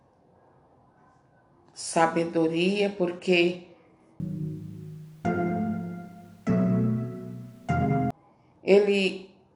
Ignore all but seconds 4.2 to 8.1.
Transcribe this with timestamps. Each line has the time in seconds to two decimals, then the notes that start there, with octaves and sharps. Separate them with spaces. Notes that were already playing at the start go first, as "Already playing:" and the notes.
Already playing: G#2 D#3 F#3
5.24 G#2 F3 A3 F5
6.47 B2 F#3 A3 E5
7.69 F2 C3 D#3 G#3 F5